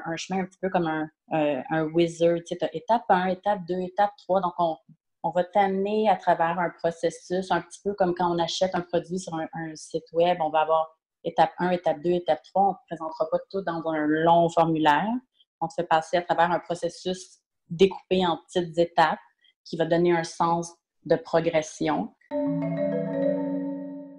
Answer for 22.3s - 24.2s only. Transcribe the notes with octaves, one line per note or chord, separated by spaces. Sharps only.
C#4 D5
E3
E3 E5
G3 D5
F#3 B4
C#4
C#5
F#3 D5
C#4